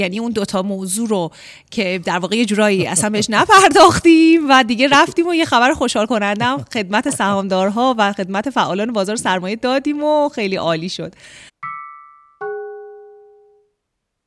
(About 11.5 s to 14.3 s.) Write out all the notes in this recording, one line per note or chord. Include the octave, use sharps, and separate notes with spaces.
D6 E6 B6 C#7
G#4 G5 C#6 F#6